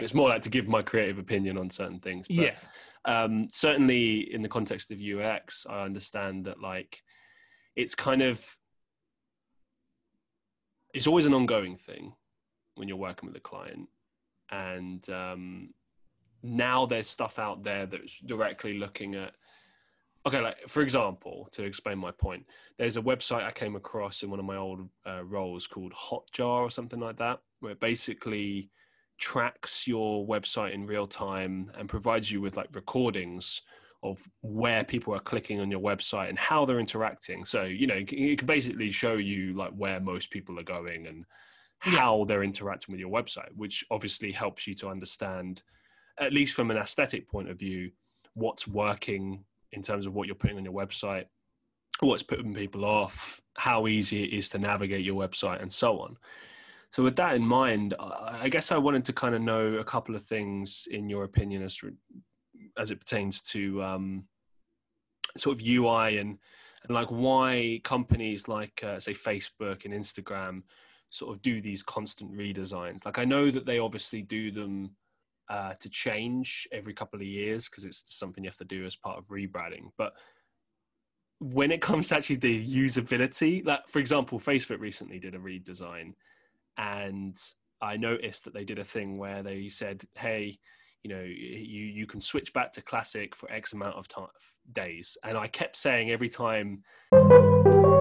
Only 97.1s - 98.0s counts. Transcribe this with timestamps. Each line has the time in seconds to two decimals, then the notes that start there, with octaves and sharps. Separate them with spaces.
97.12 G2 D#3 G3 C5
97.30 B4
97.66 G4
97.84 C#5